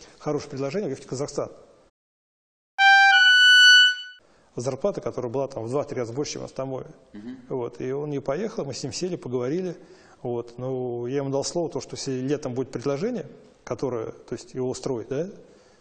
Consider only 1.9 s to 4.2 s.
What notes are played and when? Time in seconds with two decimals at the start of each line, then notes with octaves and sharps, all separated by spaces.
2.80 G5
3.13 F#6